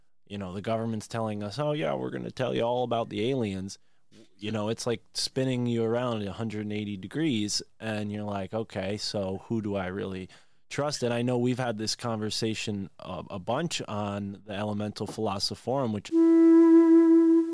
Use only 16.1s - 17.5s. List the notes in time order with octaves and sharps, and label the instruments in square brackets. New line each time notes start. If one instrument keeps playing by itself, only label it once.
[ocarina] E4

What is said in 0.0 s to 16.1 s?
you know the government's telling us oh yeah we're going to tell you all about the aliens. You know it's like spinning you around 180 degrees and you're like okay so who do i really trust? And i know we've had this conversation a, a bunch on the elemental philosophorum which